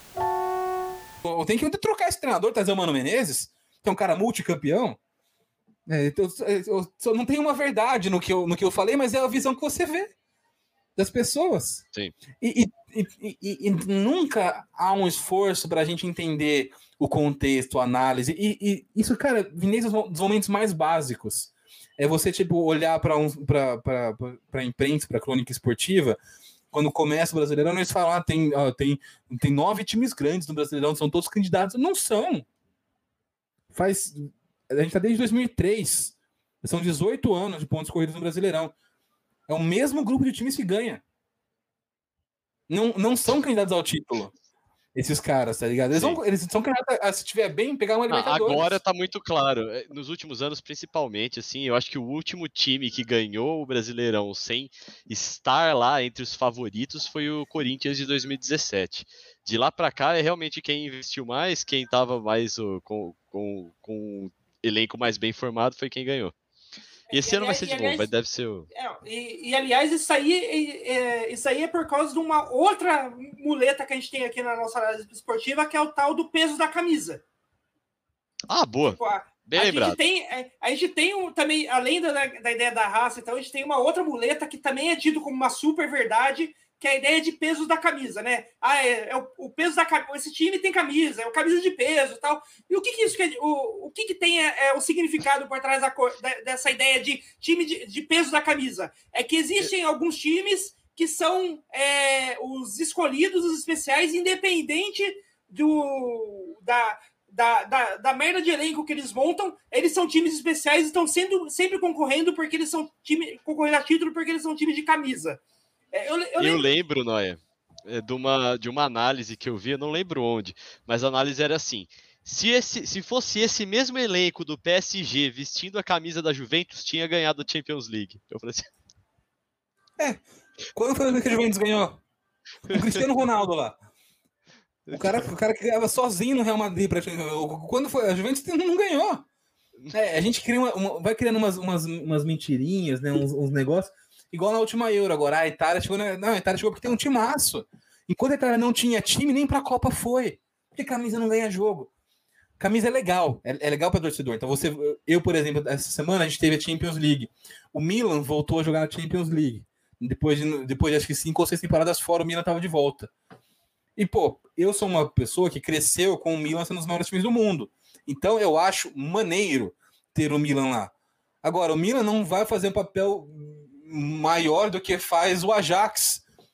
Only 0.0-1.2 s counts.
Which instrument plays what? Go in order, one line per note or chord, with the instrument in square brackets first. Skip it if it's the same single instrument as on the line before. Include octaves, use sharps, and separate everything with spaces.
[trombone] F#4 [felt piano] F5 A5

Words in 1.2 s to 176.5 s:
tem que trocar esse treinador, trazer o Mano Menezes, que é um cara multicampeão. É, eu, eu, eu, não tem uma verdade no que, eu, no que eu falei, mas é a visão que você vê das pessoas. Sim. E, e, e, e nunca há um esforço para a gente entender o contexto, a análise. E, isso, cara, vem desde os momentos mais básicos. É você, tipo, olhar para um, a imprensa, para a crônica esportiva, quando começa o Brasileirão, eles falam, ah, tem, ó, tem, tem nove times grandes no Brasileirão, são todos candidatos. Não são. Faz a gente tá desde 2003. São 18 anos de pontos corridos no Brasileirão. É o mesmo grupo de times que ganha. Não, não são candidatos ao título. Esses caras, tá ligado? Eles, vão, eles são candidatos a, se tiver bem, pegar uma Ah, Libertadores. agora tá muito claro. É, Nos últimos anos, principalmente, assim, eu acho que o último time que ganhou o Brasileirão sem estar lá entre os favoritos foi o Corinthians de 2017. De lá pra cá é realmente quem investiu mais, quem tava mais ó, com, com, com elenco mais bem formado foi quem ganhou. E esse E, ano vai ser de novo, aliás, vai deve ser o. É, e, e, aliás, isso aí, é, isso aí é por causa de uma outra muleta que a gente tem aqui na nossa análise esportiva, que é o tal do peso da camisa. Ah, boa, Tipo, a, bem a lembrado. gente tem, é, a gente tem um, também, além da, da ideia da raça, então a gente tem uma outra muleta que também é tido como uma super verdade, que é a ideia de peso da camisa, né? Ah, é, é o, o peso da camisa. Esse time tem camisa, é o camisa de peso tal. E o que, que isso quer o, o que, que tem é, é o significado por trás da, da- dessa ideia de time de, de peso da camisa? É que existem alguns times que são é, os escolhidos, os especiais, independente do da, da, da, da merda de elenco que eles montam, eles são times especiais e estão sendo, sempre concorrendo porque eles são time concorrendo a título porque eles são time de camisa. É, eu, eu Eu lembro- Noia, é, de uma, de uma análise que eu vi, eu não lembro onde, mas a análise era assim: se, esse, se fosse esse mesmo elenco do PSG vestindo a camisa da Juventus, tinha ganhado a Champions League. Eu falei assim: Quando foi que a Juventus ganhou? O Cristiano Ronaldo lá. O cara, o cara que ganhava sozinho no Real Madrid. Pra... Quando foi? A Juventus não ganhou. É, a gente cria uma- uma- vai criando umas, umas, umas mentirinhas, né? Uns, uns negócios. Igual na última Euro agora. A Itália chegou. Na... Não, a Itália chegou porque tem um timaço. Enquanto a Itália não tinha time, nem pra Copa foi. Porque camisa não ganha jogo. Camisa é legal, é, é legal para torcedor. Então você, eu por exemplo, essa semana a gente teve a Champions League. O Milan voltou a jogar na Champions League. Depois de, depois de acho que cinco ou seis temporadas fora, o Milan tava de volta. E pô, eu sou uma pessoa que cresceu com o Milan sendo um dos maiores times do mundo. Então eu acho maneiro ter o Milan lá. Agora, o Milan não vai fazer um papel maior do que faz o Ajax.